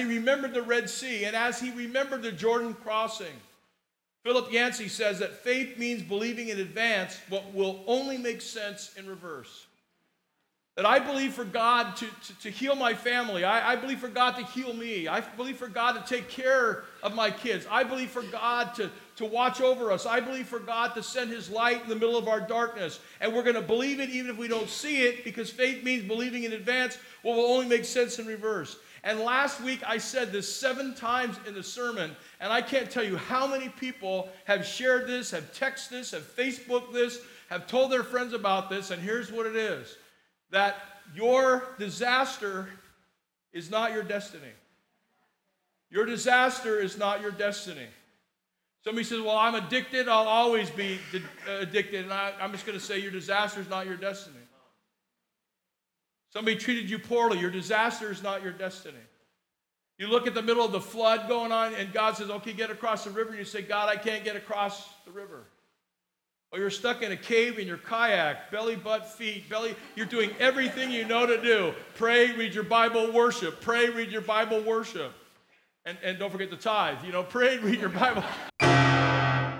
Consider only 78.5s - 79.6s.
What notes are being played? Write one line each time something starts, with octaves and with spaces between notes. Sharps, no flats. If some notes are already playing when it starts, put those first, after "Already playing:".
F1 C2 F2 C#3 F4 D7